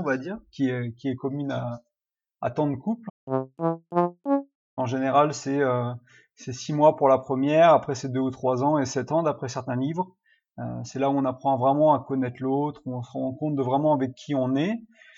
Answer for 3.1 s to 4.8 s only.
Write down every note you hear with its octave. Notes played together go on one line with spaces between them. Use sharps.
C3
E3
F3
C#4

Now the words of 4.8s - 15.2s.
En général, c'est euh, c'est six mois pour la première, après c'est deux ou trois ans et sept ans d'après certains livres. c'est là où on apprend vraiment à connaître l'autre, où on se rend compte de vraiment avec qui on est.